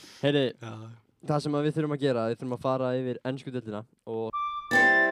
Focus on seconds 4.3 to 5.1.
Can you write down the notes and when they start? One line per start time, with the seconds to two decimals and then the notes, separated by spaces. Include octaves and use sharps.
4.33 D6
4.71 G3 C4 E4 A6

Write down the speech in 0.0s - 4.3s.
Heyri, það sem að við þurfum að gera Við þurfum að fara yfir ennsku deildina Og